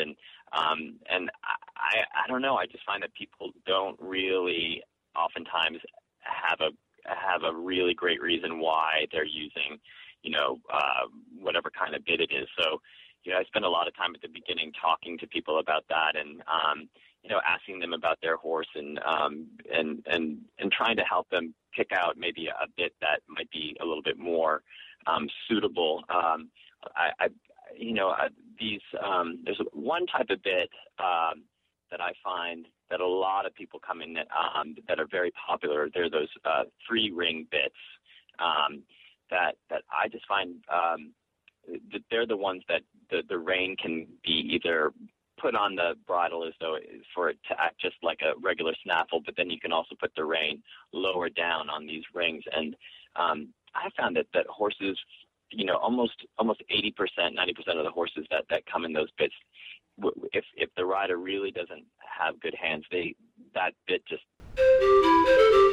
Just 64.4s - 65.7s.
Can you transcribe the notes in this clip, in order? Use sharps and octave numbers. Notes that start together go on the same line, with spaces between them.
C5
G4
E4
C5
A4
G4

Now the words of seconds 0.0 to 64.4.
And um, and I I don't know. I just find that people don't really oftentimes have a have a really great reason why they're using you know uh, whatever kind of bit it is. So you know I spend a lot of time at the beginning talking to people about that. And um, you know, asking them about their horse and um, and and and trying to help them pick out maybe a bit that might be a little bit more um, suitable. Um, I, I, you know, uh, these um, there's one type of bit um, that I find that a lot of people come in um, that are very popular. They're those uh, three ring bits um, that that I just find um, that they're the ones that the the rein can be either put on the bridle as though for it to act just like a regular snaffle, but then you can also put the rein lower down on these rings. And um, I found that that horses, you know, almost almost eighty percent, ninety percent of the horses that that come in those bits, if if the rider really doesn't have good hands, they that bit just